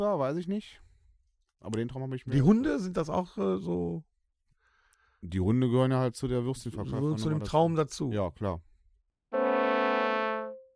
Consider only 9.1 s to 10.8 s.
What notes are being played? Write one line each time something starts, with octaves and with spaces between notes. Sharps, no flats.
A3 B3 C#4 C5